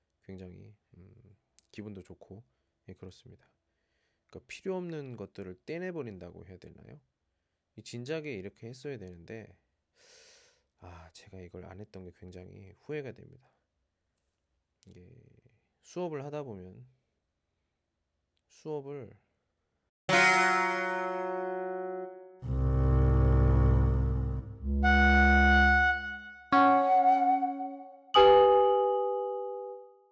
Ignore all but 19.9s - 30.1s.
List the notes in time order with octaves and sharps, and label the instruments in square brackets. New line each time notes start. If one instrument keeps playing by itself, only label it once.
[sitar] F#3 F4
[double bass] C2 G#2
[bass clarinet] C#2
[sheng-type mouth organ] F#5
[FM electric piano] C#4 [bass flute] F#5
[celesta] G4 B4 G#5 D#6 F#7